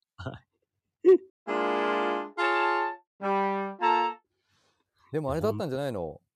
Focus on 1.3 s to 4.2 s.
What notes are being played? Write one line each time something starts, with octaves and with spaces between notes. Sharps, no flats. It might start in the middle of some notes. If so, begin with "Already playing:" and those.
G#3 A#3 D4 E4 F4
F4 G#4 C#5 A5
G3
A#3 F4 A4 A5 A#5